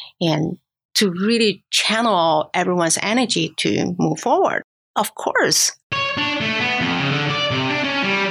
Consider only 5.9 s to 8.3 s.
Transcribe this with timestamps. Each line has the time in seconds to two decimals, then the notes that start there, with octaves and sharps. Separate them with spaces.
5.93 C#5
6.17 D4
6.41 A3
6.60 B3
6.81 F2
6.99 C#3
7.11 D3
7.30 D5
7.51 C3
7.69 D4
7.84 C#4
8.04 G3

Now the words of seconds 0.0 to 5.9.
and to really channel everyone's energy to move forward. Of course,